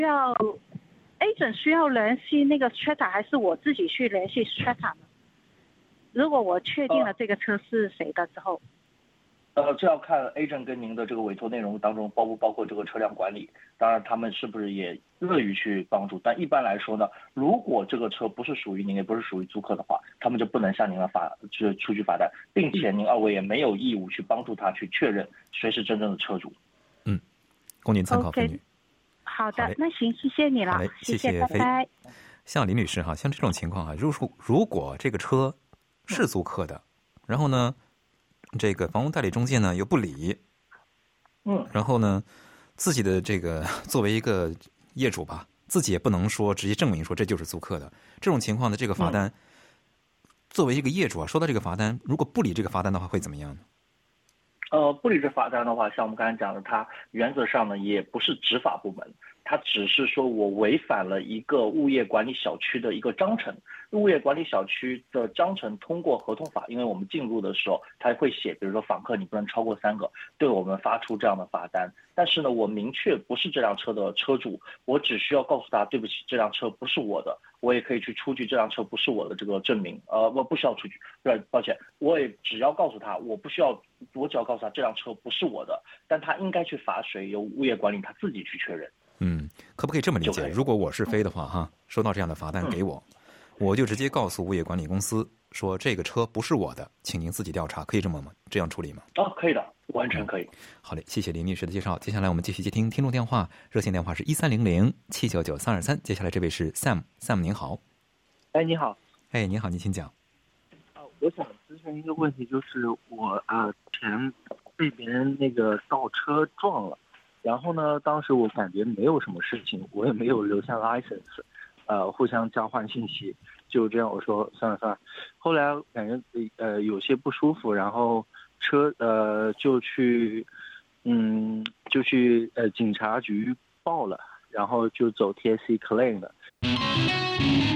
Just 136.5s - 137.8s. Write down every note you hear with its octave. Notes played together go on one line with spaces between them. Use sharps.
B2
C#4 C6
C3 E4
F#4
D2 C#4
D#4 A5